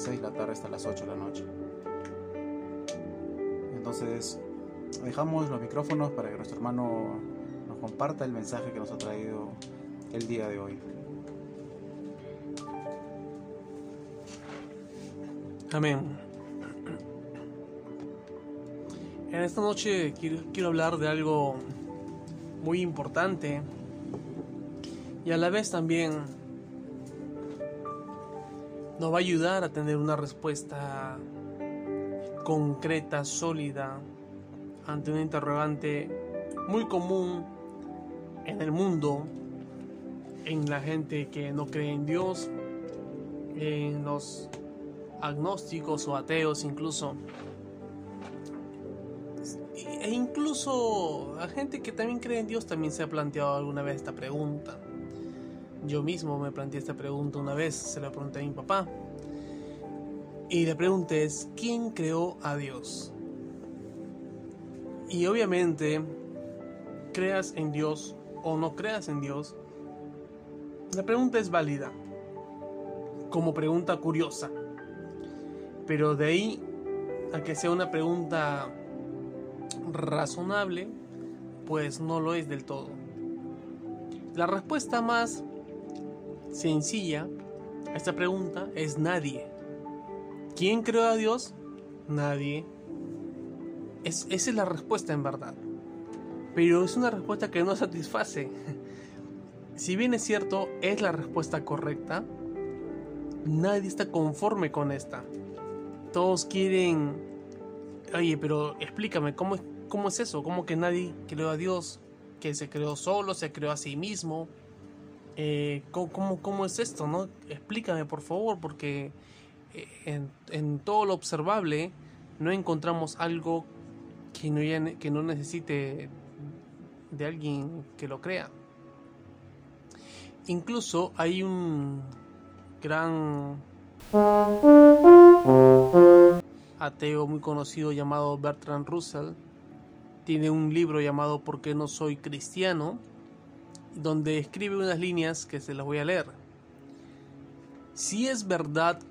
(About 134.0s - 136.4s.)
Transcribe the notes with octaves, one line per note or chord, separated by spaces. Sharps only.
G#3
D4
F4
C3
F3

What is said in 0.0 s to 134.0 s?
6 de la tarde hasta las 8 de la noche. Entonces, dejamos los micrófonos para que nuestro hermano nos comparta el mensaje que nos ha traído el día de hoy. Amén. En esta noche quiero, hablar de algo muy importante y a la vez también nos va a ayudar a tener una respuesta concreta, sólida, ante un interrogante muy común en el mundo en la gente que no cree en Dios, en los agnósticos o ateos incluso. e incluso a gente que también cree en Dios también se ha planteado alguna vez esta pregunta. Yo mismo me planteé esta pregunta una vez, se la pregunté a mi papá. Y la pregunta es, ¿quién creó a Dios? Y obviamente, creas en Dios o no creas en Dios, la pregunta es válida, como pregunta curiosa. Pero de ahí a que sea una pregunta razonable, pues no lo es del todo. La respuesta más sencilla a esta pregunta es nadie. ¿Quién creó a Dios? Nadie. Es, esa es la respuesta en verdad. Pero es una respuesta que no satisface. Si bien es cierto, es la respuesta correcta, nadie está conforme con esta. Todos quieren... Oye, pero explícame, ¿cómo, cómo es eso? ¿Cómo que nadie creó a Dios? Que se creó solo, se creó a sí mismo. Eh, ¿cómo, cómo, es esto? no? Explícame, por favor, porque en, en todo lo observable no encontramos algo que no, que no necesite de alguien que lo crea. Incluso hay un gran